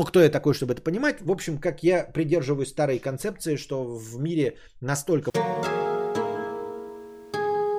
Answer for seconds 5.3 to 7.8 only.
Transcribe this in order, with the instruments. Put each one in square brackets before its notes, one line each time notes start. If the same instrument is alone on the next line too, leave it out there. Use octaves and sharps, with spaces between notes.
[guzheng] F#3 A#3
G#4 E5 F5
A#3 E4
G#4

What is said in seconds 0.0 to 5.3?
кто я такой, чтобы это понимать? В общем, как я придерживаюсь старой концепции, что в мире настолько